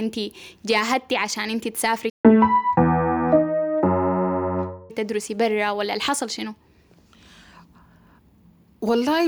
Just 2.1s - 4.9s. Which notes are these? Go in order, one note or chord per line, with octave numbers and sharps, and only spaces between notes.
A3
B5
E2
D#4
F#2